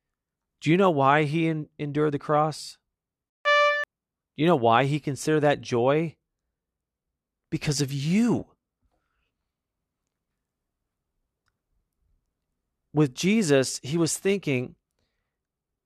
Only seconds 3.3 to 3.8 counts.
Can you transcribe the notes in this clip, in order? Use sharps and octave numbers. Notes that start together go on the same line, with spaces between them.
D5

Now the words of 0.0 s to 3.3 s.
Do you know why he en- endured the cross?